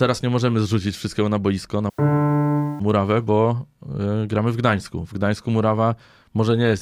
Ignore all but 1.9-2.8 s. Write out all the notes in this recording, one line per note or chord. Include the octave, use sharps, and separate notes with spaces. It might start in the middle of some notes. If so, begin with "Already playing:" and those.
D3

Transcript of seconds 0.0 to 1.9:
teraz nie możemy zrzucić wszystkiego na boisko, na